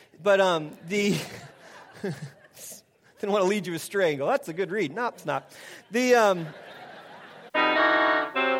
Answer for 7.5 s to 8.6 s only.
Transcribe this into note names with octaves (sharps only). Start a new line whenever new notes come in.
F2 B2 G3 B3 D#4
D3 E3 C#4 D#4 E4 F#4
C3 F#3 C4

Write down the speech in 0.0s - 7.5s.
But um, the. Didn't want to lead you astray and go, that's a good read. No, it's not. The, um,